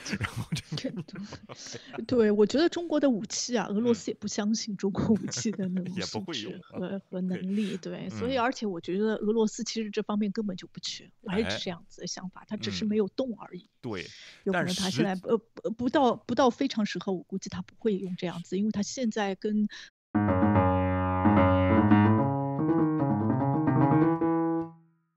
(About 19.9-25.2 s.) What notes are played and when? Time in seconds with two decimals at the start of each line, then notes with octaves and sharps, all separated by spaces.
20.15 G#2
20.28 F#2
20.42 G#2
20.55 F#2
21.25 G#2
21.37 F#2
21.70 A2
21.77 G#2
21.91 G#2
22.05 A2
22.18 C#3
22.59 D#3
22.68 E3
22.78 D#3
23.00 C#3
23.09 G#2
23.20 A2
23.30 C3
23.40 C#3
23.54 D#3
23.67 C3
23.76 D#3
23.81 C#3
23.91 D#3
24.01 E3
24.21 E3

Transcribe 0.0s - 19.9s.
然后这对，我觉得中国的武器啊，俄罗斯也不相信中国。武器的那种 素质和和能力，对，所以而且我觉得俄罗斯其实这方面根本就不缺，我还是这样子的想法，他只是没有动而已。对，有可能他现在呃不不到不到非常时候，我估计他不会用这样子，因为他现在跟。